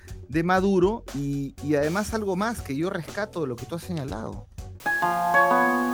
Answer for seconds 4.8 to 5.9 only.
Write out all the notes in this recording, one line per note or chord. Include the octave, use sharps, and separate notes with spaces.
G#5
F3
C#5
B3